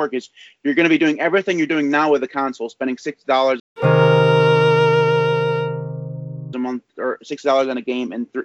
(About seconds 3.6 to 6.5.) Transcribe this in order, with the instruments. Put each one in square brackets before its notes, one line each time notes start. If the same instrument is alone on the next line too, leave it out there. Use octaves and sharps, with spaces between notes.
[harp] C3 D#3 G#4 [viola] A#4